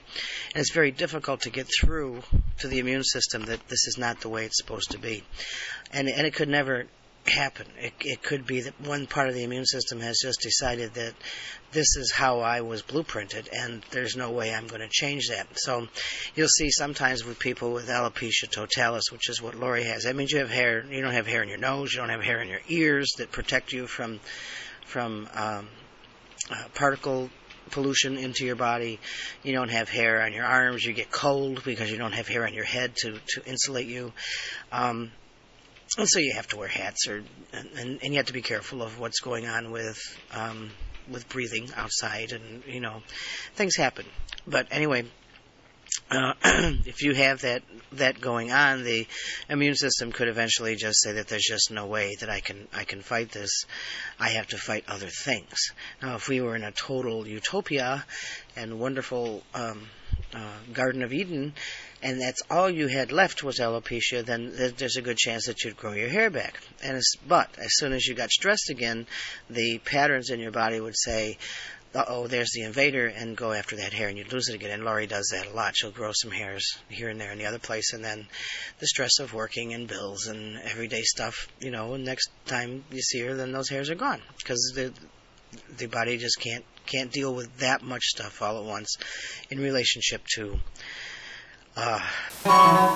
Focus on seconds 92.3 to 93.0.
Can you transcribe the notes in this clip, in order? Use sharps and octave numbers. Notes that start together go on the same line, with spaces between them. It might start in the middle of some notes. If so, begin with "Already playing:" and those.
G3
F#3 C#6
E3
F#3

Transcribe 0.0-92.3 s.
And it's very difficult to get through to the immune system that this is not the way it's supposed to be. And, and it could never happen. It, it could be that one part of the immune system has just decided that this is how I was blueprinted, and there's no way I'm going to change that. So you'll see sometimes with people with alopecia totalis, which is what Lori has. That means you have hair. You don't have hair in your nose. You don't have hair in your ears that protect you from from um, uh, particle pollution into your body. You don't have hair on your arms. You get cold because you don't have hair on your head to to insulate you. Um, and so you have to wear hats, or and, and you have to be careful of what's going on with um, with breathing outside, and you know, things happen. But anyway, uh, if you have that that going on, the immune system could eventually just say that there's just no way that I can I can fight this. I have to fight other things. Now, if we were in a total utopia and wonderful um, uh, Garden of Eden, and that's all you had left was alopecia, then there's a good chance that you'd grow your hair back. And but as soon as you got stressed again, the patterns in your body would say, oh, there's the invader, and go after that hair, and you'd lose it again. And Lori does that a lot. She'll grow some hairs here and there in the other place, and then the stress of working and bills and everyday stuff, you know, next time you see her, then those hairs are gone because the body just can't can't deal with that much stuff all at once in relationship to uh,